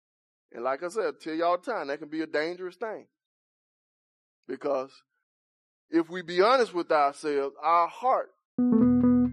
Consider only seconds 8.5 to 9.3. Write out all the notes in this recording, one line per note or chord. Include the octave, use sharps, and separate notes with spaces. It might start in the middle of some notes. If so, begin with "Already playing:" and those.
B3
A3
E2 B2 B3
B3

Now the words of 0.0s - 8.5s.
And like I said, I tell you all the time, that can be a dangerous thing. Because if we be honest with ourselves, our heart